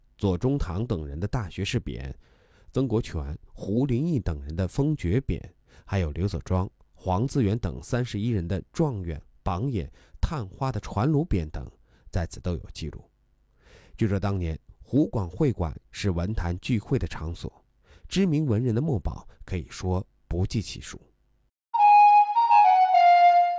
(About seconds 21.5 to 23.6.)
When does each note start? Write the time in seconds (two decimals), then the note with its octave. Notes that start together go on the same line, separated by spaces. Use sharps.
21.74 A#5
21.78 G#5
22.35 A#5
22.50 G#5
22.64 F#5
22.93 F5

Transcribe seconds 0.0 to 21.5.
左宗棠等人的大学士匾，曾国荃、胡林翼等人的封爵匾，还有刘佐庄、黄自元等三十一人的状元、榜眼、探花的传炉匾等。在此都有记录。据说当年湖广会馆是文坛聚会的场所，知名文人的墨宝可以说不计其数。